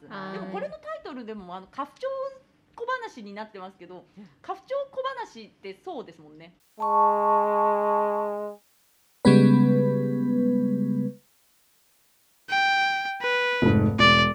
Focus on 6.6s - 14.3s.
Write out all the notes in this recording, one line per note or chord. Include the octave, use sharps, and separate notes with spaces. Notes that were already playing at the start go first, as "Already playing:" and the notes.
G#3 A5 C#6
C#3 G3 G#3 B3 B4
G5
B4
F1 G#2
E1 D5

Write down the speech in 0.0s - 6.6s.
ではい。もこれのタイトルでもあの家父長小話になってますけど家父長小話ってそうですもんね。